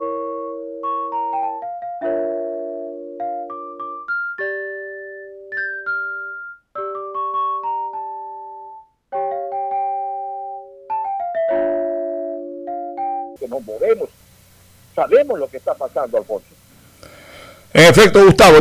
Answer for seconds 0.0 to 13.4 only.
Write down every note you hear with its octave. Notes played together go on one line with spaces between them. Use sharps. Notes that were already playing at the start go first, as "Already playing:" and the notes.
Already playing: E4 A#4 C#5 C#6
C#6
A#5
G5
A5
F5
F5
D4 F4 A#4 C#5 E5
F5
D6
D6
F6
G4 D5 A6
A6
G6
F6
G4 D5 E6
D6
C#6
C#6
A#5
A5
G4 C#5 G5
F5
G5
G5
A5
G5
F5
E5
D4 F4 C#5 E5
F5
G5